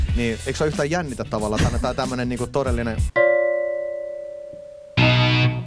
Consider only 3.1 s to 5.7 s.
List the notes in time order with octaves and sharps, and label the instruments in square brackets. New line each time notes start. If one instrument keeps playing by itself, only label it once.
[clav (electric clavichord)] F4 [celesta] C#5 D5 B6
[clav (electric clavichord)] B1 D#4 [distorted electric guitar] B2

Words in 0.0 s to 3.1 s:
Niin eikö se ole yhtään jännitä tavallaan, että annetaan tämmönen niin todellinen...